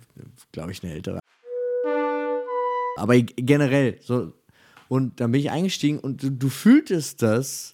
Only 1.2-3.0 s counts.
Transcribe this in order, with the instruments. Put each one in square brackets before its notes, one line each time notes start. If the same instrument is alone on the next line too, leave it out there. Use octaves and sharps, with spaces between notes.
[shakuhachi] B4
[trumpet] D4
B5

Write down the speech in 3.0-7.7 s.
Aber generell so. Und dann bin ich eingestiegen und du, du fühltest das.